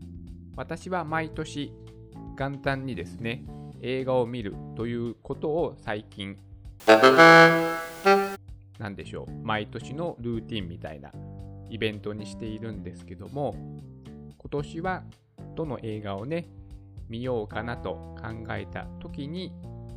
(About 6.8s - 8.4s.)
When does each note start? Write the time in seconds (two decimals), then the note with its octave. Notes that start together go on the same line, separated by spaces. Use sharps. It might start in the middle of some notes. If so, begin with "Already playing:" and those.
6.88 A2
7.03 C3
7.18 E3
8.06 G3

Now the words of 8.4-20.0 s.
なんでしょう、毎年のルーティンみたいなイベントにしているんですけども、今年はどの映画をね、見ようかなと考えた時に、